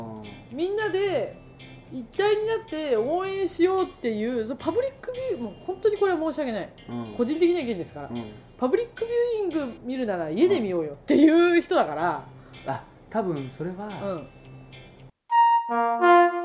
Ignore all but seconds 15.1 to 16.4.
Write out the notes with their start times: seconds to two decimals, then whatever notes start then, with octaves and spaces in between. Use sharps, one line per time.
15.31 A#5
15.70 A#3
16.01 F4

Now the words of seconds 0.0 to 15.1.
みん。なで一体になって応援しようっていうそのパブリックビューもう本当にこれは申し訳ないうん。個人的な意見ですから、うん。パブリックビューイング見るなら家で見ようよっていう人だから、あ多分それは、ん、